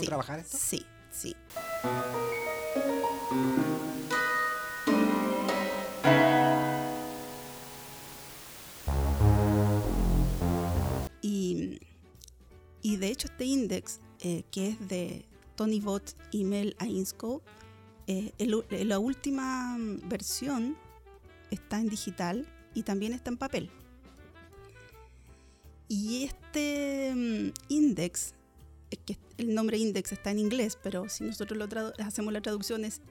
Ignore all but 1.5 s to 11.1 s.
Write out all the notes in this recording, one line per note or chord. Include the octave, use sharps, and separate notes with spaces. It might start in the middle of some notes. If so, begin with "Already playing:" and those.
E5
B2
D#6
A#4
C#7
D#5
C#4
A#4
A#5
C3
C3
D#3
B4 D#5
G3 A3 B3 C4 D4 D#4 C6
D#4 C#5 E5
C#3 B3 D#4 E5
C#2
G#2
F1
F2
C2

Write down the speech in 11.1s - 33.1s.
Y, y de hecho este índice, eh, que es de Tony Bott y Mel Ainscoe, eh, la última versión está en digital y también está en papel. Y este que el nombre index está en inglés, pero si nosotros lo hacemos la traducción es